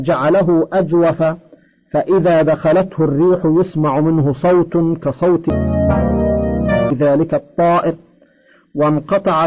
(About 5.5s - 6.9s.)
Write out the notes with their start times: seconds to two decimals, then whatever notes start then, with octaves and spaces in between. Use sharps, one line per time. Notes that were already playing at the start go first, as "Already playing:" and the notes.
Already playing: E2 C#3 F#3 A3 C#4 D#5
5.87 D2 C3 E3 G3 A#3
6.68 A#2 F#3 A#3 D5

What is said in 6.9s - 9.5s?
ذلك الطائر وانقطع